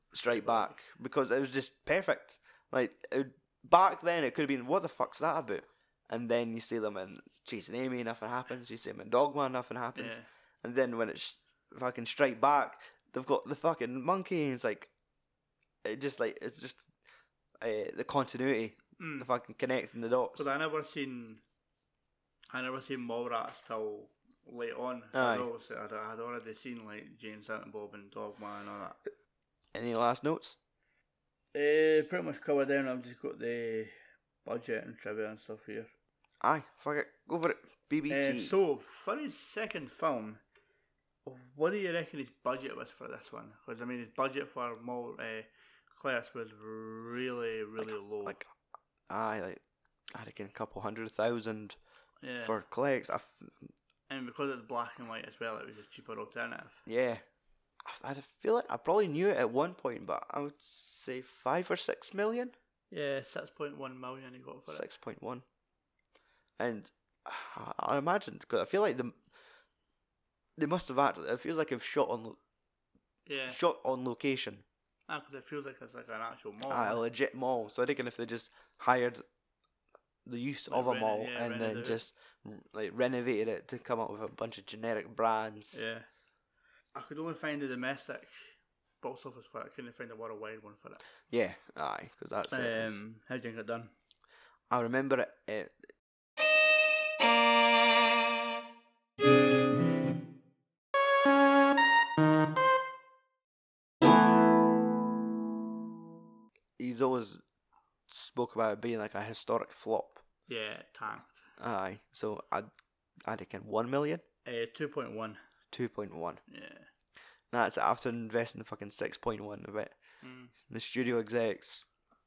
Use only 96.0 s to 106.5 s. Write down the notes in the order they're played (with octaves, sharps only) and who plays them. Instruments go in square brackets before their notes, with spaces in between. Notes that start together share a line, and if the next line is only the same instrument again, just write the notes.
[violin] D#5 E7
A#3 D5
[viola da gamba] C3 D4 G#4
C3 E3
[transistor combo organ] C#5
C#4
A#5
D#3
C5
[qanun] E3 A3 B3 E4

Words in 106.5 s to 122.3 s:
He's always spoke about it being like a historic flop. Yeah, it tanked. Aye, so I, I reckon one million, Uh, two point one. two point one. Yeah. That's after investing fucking six point one of it. Mm. The studio execs